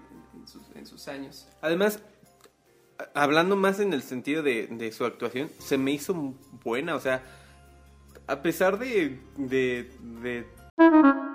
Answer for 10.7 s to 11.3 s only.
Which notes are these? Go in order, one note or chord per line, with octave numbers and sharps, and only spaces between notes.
E4
D#4
C#4